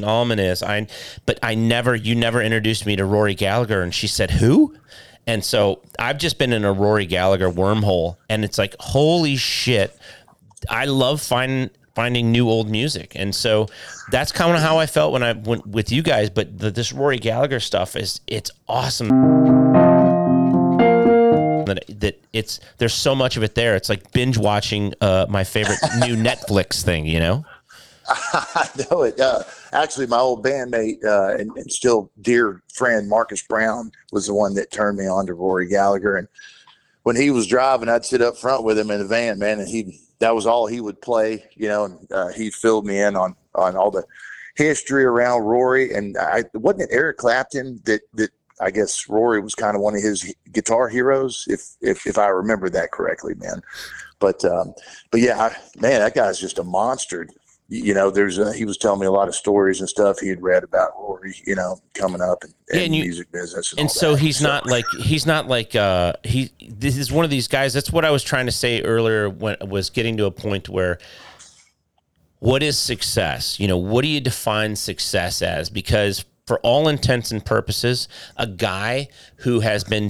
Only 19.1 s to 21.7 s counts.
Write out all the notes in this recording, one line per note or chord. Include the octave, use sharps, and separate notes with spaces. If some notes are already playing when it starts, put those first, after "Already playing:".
Already playing: C3
D#3
C3
F3 D#5
F3
C3
F3
A#3 F5
A#3
D#3